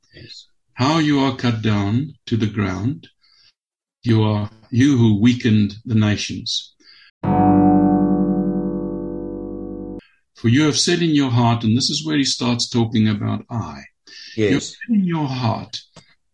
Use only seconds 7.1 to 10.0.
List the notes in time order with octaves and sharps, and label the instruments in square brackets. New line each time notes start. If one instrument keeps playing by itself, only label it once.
[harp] G1 F#3 G#3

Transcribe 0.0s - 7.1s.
Yes. How you are cut down to the ground you are you who weakened the nations.